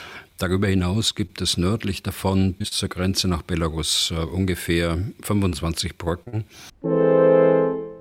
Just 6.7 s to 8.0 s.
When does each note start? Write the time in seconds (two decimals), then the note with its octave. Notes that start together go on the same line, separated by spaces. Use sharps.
6.85 E3 G#3 C4 A4 C5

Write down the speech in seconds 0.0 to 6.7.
Darüber hinaus gibt es nördlich davon bis zur Grenze nach Belarus äh, ungefähr 25 Brücken,